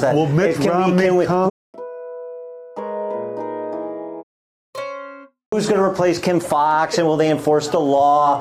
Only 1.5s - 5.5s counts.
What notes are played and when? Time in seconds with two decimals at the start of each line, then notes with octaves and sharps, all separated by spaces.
1.74 B4 E5
2.76 G#3 A#4 B4 C#5
3.10 A#2 B4
3.37 D#4 G#4 A#4
3.72 E3
4.75 C#4 C5